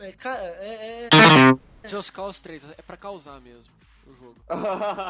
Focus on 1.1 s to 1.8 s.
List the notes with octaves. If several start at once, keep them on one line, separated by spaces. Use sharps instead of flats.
D#3
A3
E3
D#3
C3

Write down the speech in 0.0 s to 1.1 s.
É, cara, é.